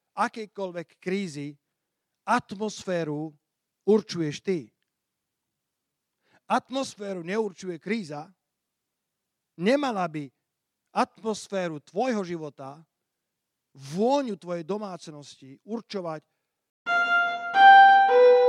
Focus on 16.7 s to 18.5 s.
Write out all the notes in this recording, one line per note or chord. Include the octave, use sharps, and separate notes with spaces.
F5
G5
B4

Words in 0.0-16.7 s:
akejkoľvek krízy atmosféru určuješ ty. Atmosféru neurčuje kríza, nemala by atmosféru tvojho života, vôňu tvojej domácnosti určovať